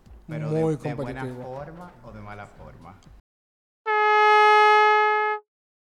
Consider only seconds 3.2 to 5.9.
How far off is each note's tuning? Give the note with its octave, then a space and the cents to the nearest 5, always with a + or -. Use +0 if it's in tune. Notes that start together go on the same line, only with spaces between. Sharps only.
G#4 +35